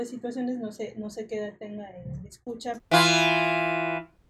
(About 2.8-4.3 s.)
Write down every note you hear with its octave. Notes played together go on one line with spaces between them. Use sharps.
E3 F4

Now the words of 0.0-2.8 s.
situaciones, no sé, no sé qué edad tenga en escucha,